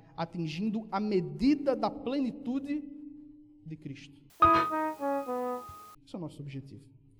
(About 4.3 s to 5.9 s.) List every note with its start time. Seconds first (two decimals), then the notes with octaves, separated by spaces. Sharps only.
4.41 E4 D#6
4.71 D#4
5.00 C#4
5.28 B3